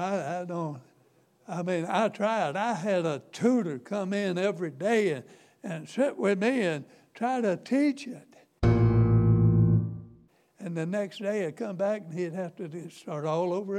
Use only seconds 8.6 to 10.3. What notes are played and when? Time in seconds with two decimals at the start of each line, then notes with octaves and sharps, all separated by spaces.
8.63 A1 E2 A#2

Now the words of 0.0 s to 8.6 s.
I, I don't. I mean, I tried. I had a tutor come in every day and, and sit with me and try to teach it.